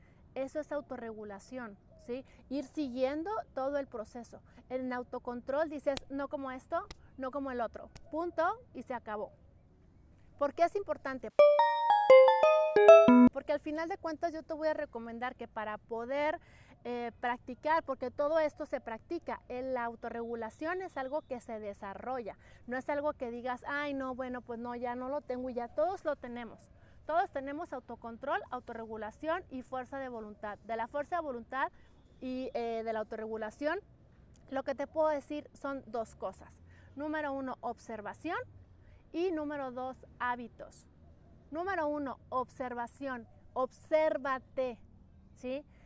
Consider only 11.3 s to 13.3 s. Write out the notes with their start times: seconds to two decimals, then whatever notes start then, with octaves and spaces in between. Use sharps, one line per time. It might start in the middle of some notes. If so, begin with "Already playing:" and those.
11.39 D5
11.59 A#5
11.90 G#5
12.10 C5
12.28 A5
12.43 D#5
12.76 G#4
12.88 E5
13.08 B3